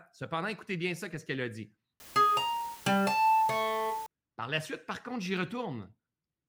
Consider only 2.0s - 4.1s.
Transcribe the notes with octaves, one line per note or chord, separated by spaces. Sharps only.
G#4
A#5
G3
A5
A3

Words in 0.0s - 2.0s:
Cependant, écoutez bien ça, qu'est-ce qu'elle a dit.